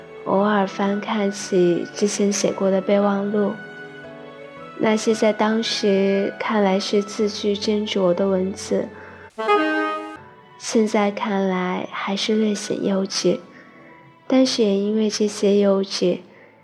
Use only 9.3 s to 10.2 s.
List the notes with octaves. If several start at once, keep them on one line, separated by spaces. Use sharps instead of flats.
A3
G#4
D#4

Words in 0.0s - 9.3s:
偶尔翻看起之前写过的备忘录，那些在当时看来是字句斟酌的文字，